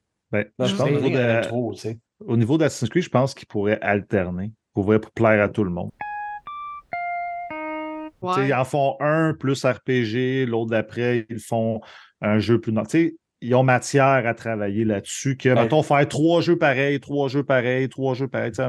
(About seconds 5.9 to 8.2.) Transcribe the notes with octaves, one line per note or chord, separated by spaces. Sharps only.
G#5
D6
F5
D#4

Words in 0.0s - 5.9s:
Ben, je pense pense au niveau de- trop, tu sais. au niveau d'Assassin's Creed, je pense qu'ils pourraient alterner. Pour vrai, pour plaire à tout le monde.